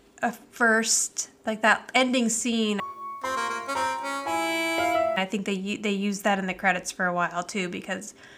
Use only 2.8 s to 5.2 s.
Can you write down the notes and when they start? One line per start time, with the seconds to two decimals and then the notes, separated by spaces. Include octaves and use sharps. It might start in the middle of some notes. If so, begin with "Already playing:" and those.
Already playing: C#6
3.24 C4 C6
3.37 A#3
3.50 A#3
3.68 C#4
3.75 C4 A#5
4.01 C#4
4.26 E4 G#5
4.78 F5
4.95 E5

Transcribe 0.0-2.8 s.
a first like that ending scene.